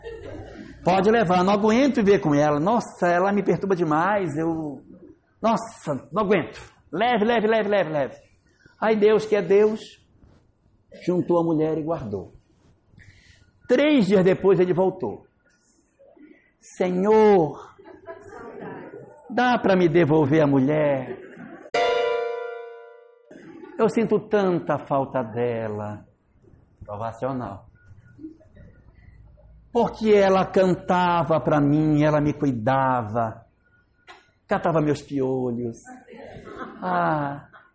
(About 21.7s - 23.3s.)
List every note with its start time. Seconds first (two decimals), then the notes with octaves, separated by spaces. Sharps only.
21.74 A#4 B4 D5 F5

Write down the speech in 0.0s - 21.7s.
Pode levar, não aguento viver com ela. Nossa, ela me perturba demais. Eu. Nossa, não aguento. Leve, leve, leve, leve, leve. Aí Deus, que é Deus, juntou a mulher e guardou. Três dias depois ele voltou. Senhor, dá para me devolver a mulher?